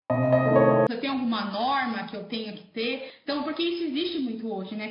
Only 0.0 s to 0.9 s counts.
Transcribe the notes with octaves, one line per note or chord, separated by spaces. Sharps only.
C3 D#5
D#5
D#3 A3 C4 E4
C#5